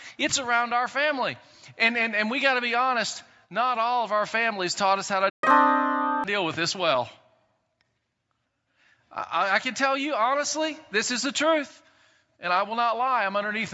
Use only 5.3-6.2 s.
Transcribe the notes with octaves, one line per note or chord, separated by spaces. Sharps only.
C4 D4 D#5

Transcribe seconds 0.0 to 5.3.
it's around our family. And, and, and we got to be honest, not all of our families taught us how to